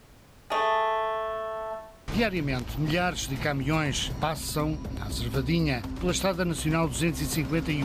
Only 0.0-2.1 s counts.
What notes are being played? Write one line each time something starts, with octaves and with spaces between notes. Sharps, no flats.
A3 G#4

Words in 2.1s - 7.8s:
Diariamente, milhares de caminhões passam na Azervadinha pela Estrada Nacional 251.